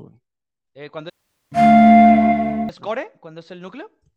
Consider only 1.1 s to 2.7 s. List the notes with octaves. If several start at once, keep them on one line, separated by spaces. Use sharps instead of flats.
D2 A3 F5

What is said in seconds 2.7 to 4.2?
es core? ¿Cuando es el núcleo?